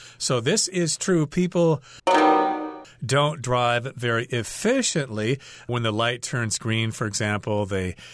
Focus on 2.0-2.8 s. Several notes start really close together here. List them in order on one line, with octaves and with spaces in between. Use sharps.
F#3 B3 D#3 G3